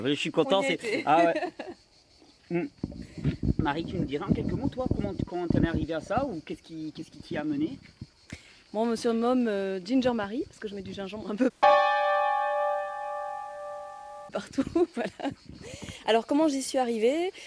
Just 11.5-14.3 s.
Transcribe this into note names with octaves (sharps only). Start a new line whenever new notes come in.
D5 G5 G#5 C#6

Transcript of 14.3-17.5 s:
partout. voilà. Alors comment j'y suis arrivée?